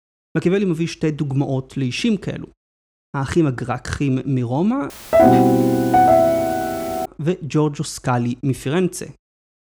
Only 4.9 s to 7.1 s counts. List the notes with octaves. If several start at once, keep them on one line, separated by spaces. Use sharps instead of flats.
E5
B2 G3 C4 E4 F#5
F#5
E5